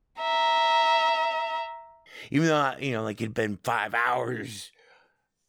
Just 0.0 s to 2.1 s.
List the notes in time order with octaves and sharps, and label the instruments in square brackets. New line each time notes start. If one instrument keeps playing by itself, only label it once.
[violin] E5 A#5